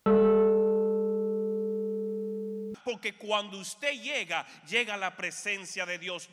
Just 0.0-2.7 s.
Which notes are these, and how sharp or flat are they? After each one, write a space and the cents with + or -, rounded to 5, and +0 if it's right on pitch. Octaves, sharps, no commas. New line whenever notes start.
G3 +40 A4 +0 E6 +0